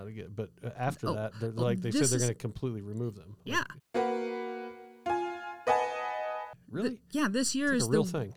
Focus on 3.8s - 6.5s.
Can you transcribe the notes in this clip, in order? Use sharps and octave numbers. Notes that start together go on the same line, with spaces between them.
A#3 F#4 B4 F#5
F4 G#5
B4 D#5 F#5 G#5 A5